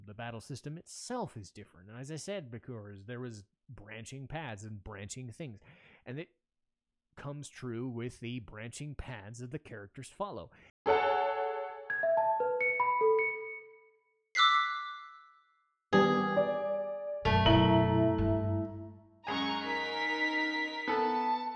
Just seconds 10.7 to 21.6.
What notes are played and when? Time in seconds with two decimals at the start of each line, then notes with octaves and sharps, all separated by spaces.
10.86 G#4 A4 C#5 F#5 A5
11.90 G#6
12.03 E5
12.17 A5
12.40 B4
12.61 C#7
12.80 B5
13.01 A4
13.19 C#7
14.35 D6 E6 F#6 B6 C7
15.93 G3 B3 G#4
16.36 D5
17.25 F#2 B2 A3
17.46 F#2 B2 E4 A#5 F#7
18.18 G2
19.27 F#2 G#3 G#5 A#5 C#6
19.64 D#4 A#4 B6
20.88 B3 A4 A5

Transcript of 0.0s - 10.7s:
The battle system itself is different. And as I said, because there was branching paths and branching things. And it comes true with the branching paths that the characters follow.